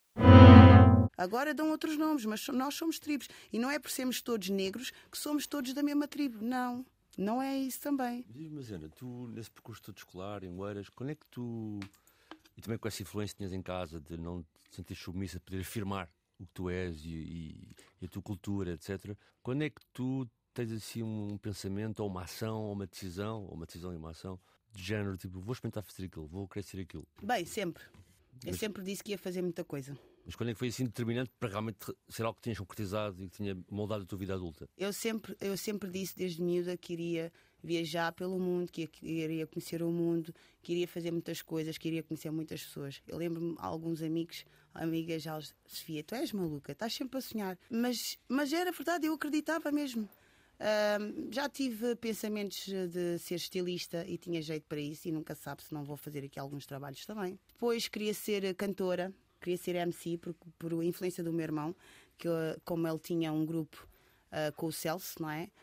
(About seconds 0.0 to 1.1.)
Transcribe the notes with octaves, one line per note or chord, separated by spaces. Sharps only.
F#2 A2 B3 C4